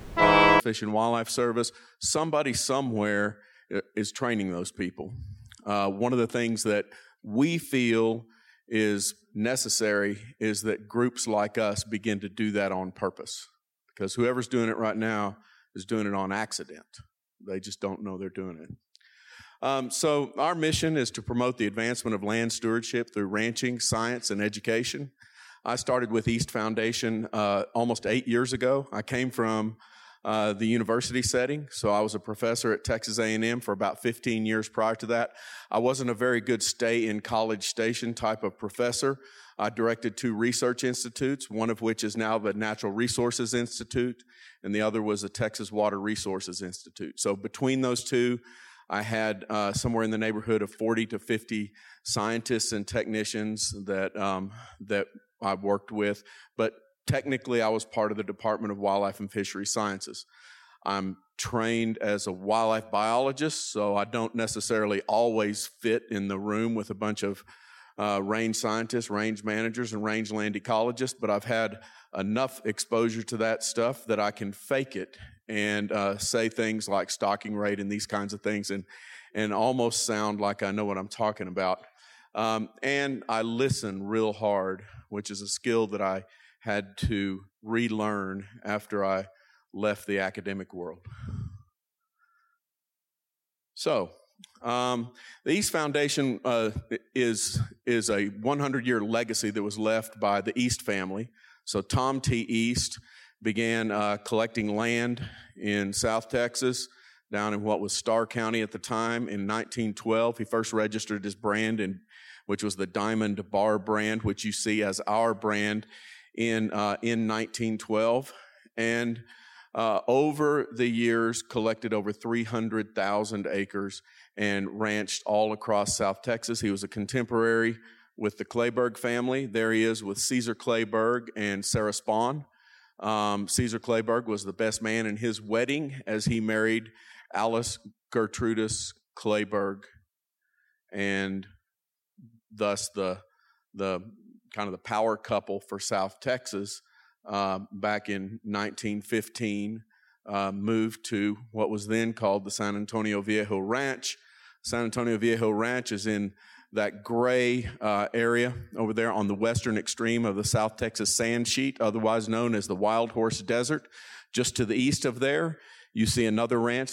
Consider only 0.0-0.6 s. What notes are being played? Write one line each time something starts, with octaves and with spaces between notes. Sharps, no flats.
G#2 E3 E4